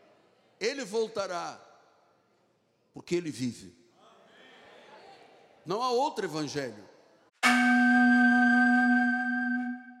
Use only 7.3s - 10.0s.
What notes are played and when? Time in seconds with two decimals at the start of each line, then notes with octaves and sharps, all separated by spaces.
7.44 B3 G6